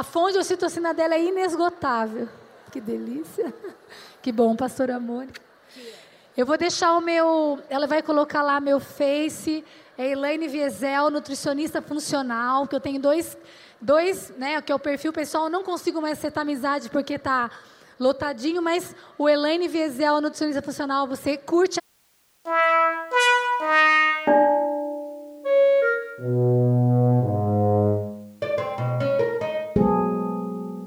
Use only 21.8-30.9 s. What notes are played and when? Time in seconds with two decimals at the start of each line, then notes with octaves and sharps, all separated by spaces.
22.47 E4
23.12 B4
23.61 D#4
24.27 D4 E4 D5
25.45 C#5
25.82 A#4
26.20 B2
27.23 G#2
28.42 D5
28.58 C4
28.78 B2
29.00 C#4
29.19 A#4
29.41 D#4
29.76 F#3 G#3 B3 G#4 A4 C5